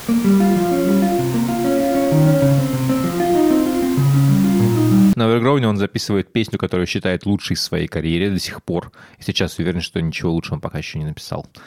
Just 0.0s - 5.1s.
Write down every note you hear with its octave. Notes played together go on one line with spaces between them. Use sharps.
A#3
G3
F4
F3
C#4
G3
F4
C3
A#3
F4
C#4
F4
C#4
D#3
C#4
C#3
C4
C3
C4
F3
F4
D#4
C4
F4
C4
C#3
C#4
G3
F4
A#2
D#4
G3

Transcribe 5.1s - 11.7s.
На Overgrown он записывает песню, которую считает лучшей в своей карьере до сих пор. И сейчас уверен, что ничего лучше он пока еще не написал.